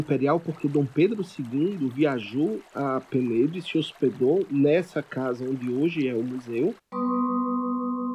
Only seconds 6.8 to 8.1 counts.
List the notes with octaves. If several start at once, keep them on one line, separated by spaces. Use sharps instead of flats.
G3 B3 B4 C6 C#6 D#6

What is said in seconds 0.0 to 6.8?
imperial porque Dom Pedro II viajou a Penedo e se hospedou nessa casa onde hoje é o museu.